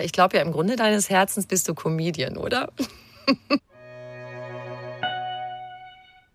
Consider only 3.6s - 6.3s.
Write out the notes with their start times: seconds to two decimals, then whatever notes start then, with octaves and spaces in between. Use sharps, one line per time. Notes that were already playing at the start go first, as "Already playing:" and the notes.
3.74 B2 C#5 D#5
5.03 F#5